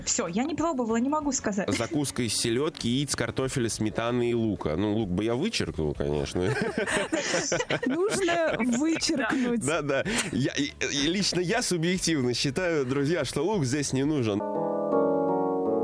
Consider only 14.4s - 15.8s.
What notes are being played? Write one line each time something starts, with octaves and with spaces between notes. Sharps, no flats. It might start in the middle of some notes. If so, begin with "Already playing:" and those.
Already playing: G#2 D4
E3
F#2 C#4
F#3
A2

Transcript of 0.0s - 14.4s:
Все, я не пробовала, не могу сказать. Закуска из селедки, яиц, картофеля, сметаны и лука. Ну, лук бы я вычеркнул, конечно. Нужно вычеркнуть. Да, да. Я, лично я субъективно считаю, друзья, что лук здесь не нужен.